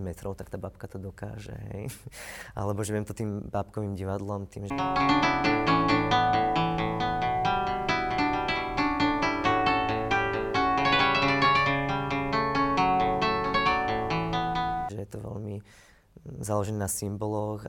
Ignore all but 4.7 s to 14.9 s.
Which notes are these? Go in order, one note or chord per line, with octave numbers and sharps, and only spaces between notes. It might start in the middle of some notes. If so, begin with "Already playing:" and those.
Already playing: C#3 C#4
F#3
C#3 C#4
D4
B3 E4
A2 D4
E3 C#4
A2 D4
B3
A2
E3
A2
B3
B2
G3
B2
B3 E4
B2
D4
G3
E4
B2
C#4 D4
A2 D4
G3 E4
A2 F#4
C#4 A4
A2
G3 G4
A2
C#4 F#4
C#3
C#5
B4
G3 C#5
E5
C#3
D5
C#4 C#5
D5
C#3
G3
C#3
A3
C#4
F#3
A2
A3 E5
C#4
C#5
F#3 D5
A2
E3
B3
B3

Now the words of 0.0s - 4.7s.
metrov, tak tá babka to dokáže. Hej? Alebo že viem to tým bábkovým divadlom, tým,